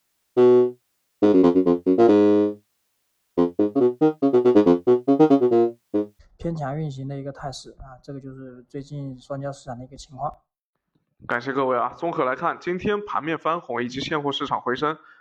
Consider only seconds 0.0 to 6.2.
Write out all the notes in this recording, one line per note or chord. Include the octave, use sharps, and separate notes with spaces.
B2
G#2
F#2
F2
F#2
F2
F#2
A#2
G#2
F2
G#2
C#3
B2
D#3
C#3
B2
B2
G#2
F2
B2
C#3
D#3
C#3
B2
A#2
G#2